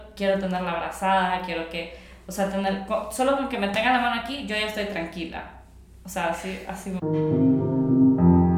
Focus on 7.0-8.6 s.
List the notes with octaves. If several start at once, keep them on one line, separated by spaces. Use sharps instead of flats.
D#3
C3
C3
C3
F2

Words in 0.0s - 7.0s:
quiero tenerla abrazada, quiero que, o sea, tener, solo con que me tenga la mano aquí, yo ya estoy tranquila. O sea, así, así me